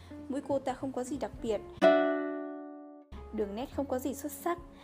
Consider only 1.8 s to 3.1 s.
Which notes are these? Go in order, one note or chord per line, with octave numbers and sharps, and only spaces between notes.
D4 F#4 E5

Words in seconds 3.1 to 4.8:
đường nét không có gì xuất sắc,